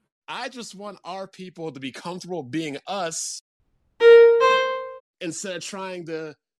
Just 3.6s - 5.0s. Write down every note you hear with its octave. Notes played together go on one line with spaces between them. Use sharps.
A#4
C5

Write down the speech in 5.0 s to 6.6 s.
instead of trying to